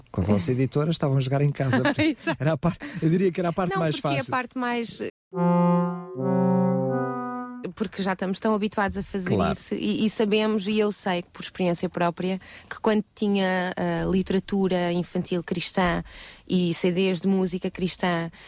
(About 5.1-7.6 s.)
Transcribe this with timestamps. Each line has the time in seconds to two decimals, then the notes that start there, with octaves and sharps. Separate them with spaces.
5.34 F3 F#4
6.17 C3 F#3
6.87 B3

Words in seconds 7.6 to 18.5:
Porque já estamos tão habituados a fazer claro. isso e, e, sabemos, e eu sei por experiência própria, que quando tinha uh, literatura infantil cristã e CDs de música cristã